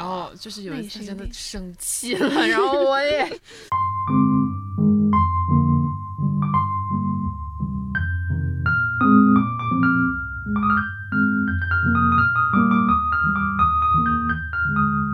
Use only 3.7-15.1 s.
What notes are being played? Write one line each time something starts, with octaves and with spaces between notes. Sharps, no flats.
G2 C6
D3 G#3 C4 D6
G2
D#3 G#3
F2 C6
D3 F3 A#3
G2
D3 G3
D6
G2 C6
D3 G3 A#3
D2
C3 D#3 G3
F2 G6
C3 D#3
A#2 F6
G#3 C4 D#6
A#2 D6
D6
F3 C4
F6
C2
A#2 G#3
D6
D#6
F6
G2 G6
D#3 G#3 C4 F6
F2 G6
G6
F6
C3 F3 A#3
D#6
D#6
A#2 F6
D#6
G3 A#3 D6
D6
D#2 D#6
F6
D#3 G3
D6
D#2 D#6
D#6
D#3 A#3
G6
D#2 G6
F6
D3 G#3
D#6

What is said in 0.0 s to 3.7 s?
然后就是有一次真的生气了，然后我也，